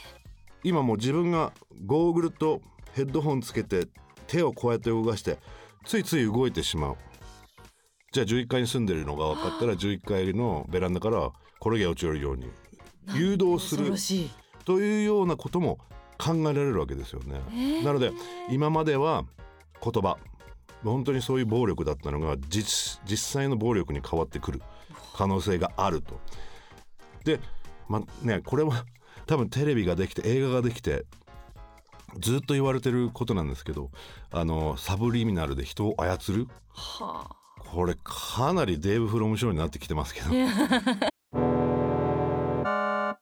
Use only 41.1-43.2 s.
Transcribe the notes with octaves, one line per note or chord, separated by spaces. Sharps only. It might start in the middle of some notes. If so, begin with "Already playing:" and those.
E2 B2 D3
G#3 D5 F#5 F6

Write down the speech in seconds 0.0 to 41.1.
今もう自分がゴーグルとヘッドホンつけて手をこうやって動かしてついつい動いてしまう。じゃあ11階に住んでるのが分かったら11階のベランダから 転げ落ちるように誘導するというようなことも考えられるわけですよね。なので今までは言葉。本当にそういう暴力だったのが実実際の暴力に変わってくる。可能性があると。でまあねこれは多分テレビができて映画ができてずっと言われてることなんですけどあのサブリミナルで人を操る？はこれかなりデーブ・フロムショーになってきてますけど。